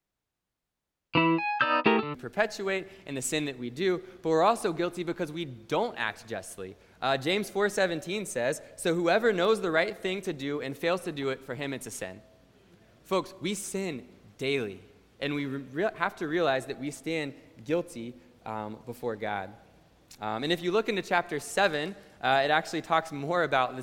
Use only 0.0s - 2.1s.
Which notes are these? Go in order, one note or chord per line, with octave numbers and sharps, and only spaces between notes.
E3 E4
G#5
B3 D#4 D5 E6 G6
A3 E4 G4 G#4 A#4
D3 A4